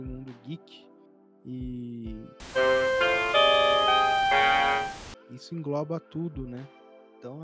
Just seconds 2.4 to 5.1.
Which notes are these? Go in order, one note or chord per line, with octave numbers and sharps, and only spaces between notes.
C3 C5
A2 F4
C3 G#4 D5 D#5
G5
A#2 C#3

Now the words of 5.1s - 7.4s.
isso engloba tudo, né? Então,